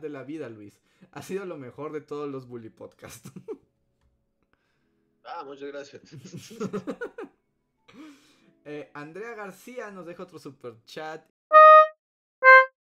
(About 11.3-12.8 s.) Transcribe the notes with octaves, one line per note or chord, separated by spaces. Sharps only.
D#5
C5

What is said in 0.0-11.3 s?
de la vida, Luis. Ha sido lo mejor de todos los Bully Podcast. Ah, muchas gracias. Eh, Andrea García nos deja otro super chat